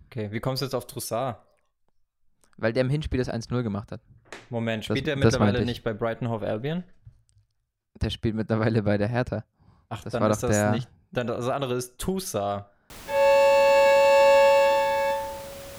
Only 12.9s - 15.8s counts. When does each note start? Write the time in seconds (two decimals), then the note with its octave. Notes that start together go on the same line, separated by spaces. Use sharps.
13.12 C#5 A5